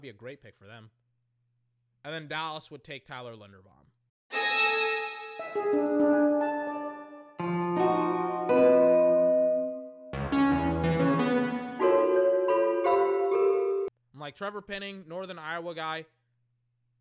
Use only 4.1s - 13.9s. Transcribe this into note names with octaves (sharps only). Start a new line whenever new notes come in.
A4 G#5 D#6 E6 A#6
E5
G#4
D4
D4
G#5
A5
D5
F3
D#4 F#4
C4 B4 D#5
C#2
C#4
E2
E3
C#3
B3
D#4 F4 F#4 A4 A#4 C#5
C#5
F4 A4 C#5 B5
G4 C5 F5 B5 E6
G4 A4 A#4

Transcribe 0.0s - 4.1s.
be a great pick for them. And then Dallas would take Tyler Linderbaum.